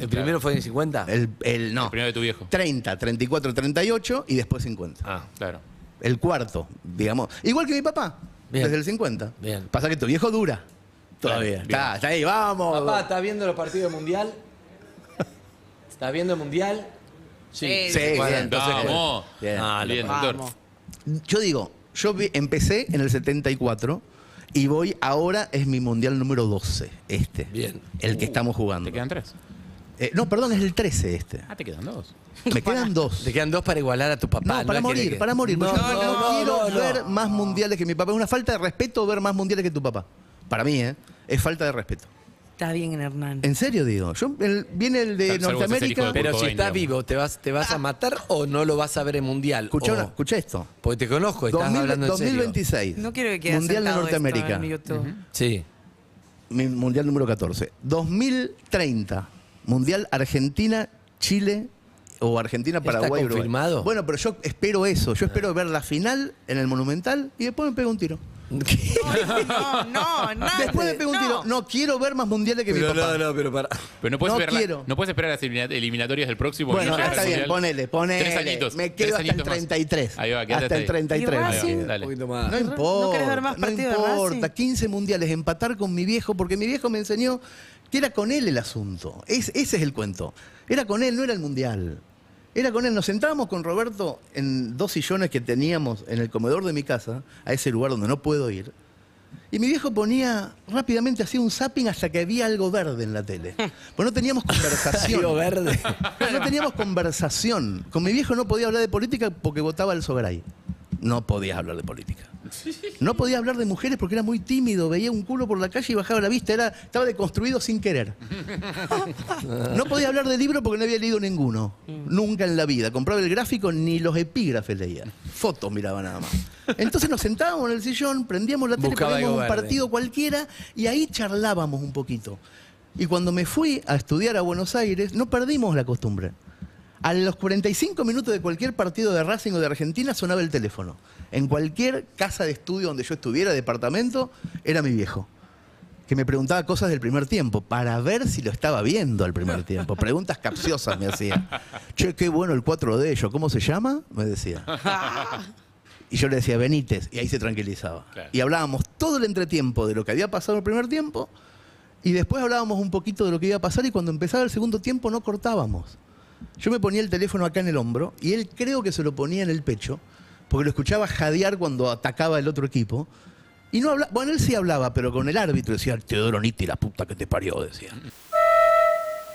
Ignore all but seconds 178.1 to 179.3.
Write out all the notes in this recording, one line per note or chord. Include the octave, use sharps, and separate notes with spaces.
D#5 E5 E6